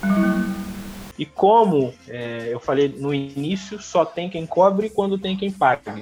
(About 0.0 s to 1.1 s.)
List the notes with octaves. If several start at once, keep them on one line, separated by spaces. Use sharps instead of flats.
G3
F#3
E4
A#3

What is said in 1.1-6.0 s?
E como é, eu falei no início, só tem quem cobre quando tem quem pague,